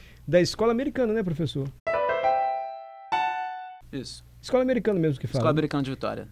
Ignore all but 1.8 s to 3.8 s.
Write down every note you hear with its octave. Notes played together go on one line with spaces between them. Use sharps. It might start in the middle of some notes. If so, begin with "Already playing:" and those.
E5
B4 D5
C5 E5
E5 G5
F#5 A5